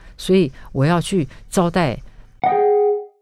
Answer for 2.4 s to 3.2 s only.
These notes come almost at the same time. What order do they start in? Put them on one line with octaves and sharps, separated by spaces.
F#5 D#5 G5 G#4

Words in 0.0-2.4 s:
所以我要去招待，